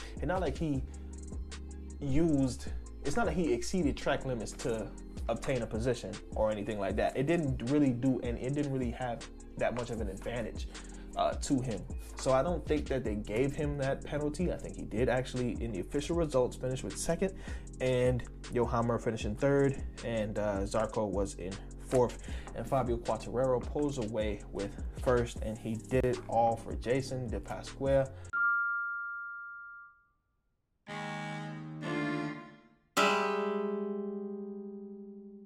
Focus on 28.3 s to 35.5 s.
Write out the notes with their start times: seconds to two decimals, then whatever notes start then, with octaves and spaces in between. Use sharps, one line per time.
28.33 D6 F6
30.88 D#2 G#3
31.82 D3 A3 D4 F4
32.97 G3 G#3 E5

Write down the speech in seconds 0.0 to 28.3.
It's not like he used. It's not like he exceeded track limits to obtain a position or anything like that. It didn't really do, and it didn't really have that much of an advantage uh, to him. So I don't think that they gave him that penalty. I think he did actually, in the official results, finish with second, and Joan Mir finished in third, and uh, Zarco was in fourth, and Fabio Quartararo pulls away with first, and he did it all for Jason De Pasquale